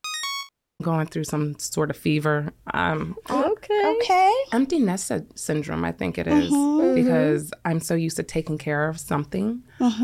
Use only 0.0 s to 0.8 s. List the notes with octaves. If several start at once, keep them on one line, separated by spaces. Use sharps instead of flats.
D#6
A#6
C#6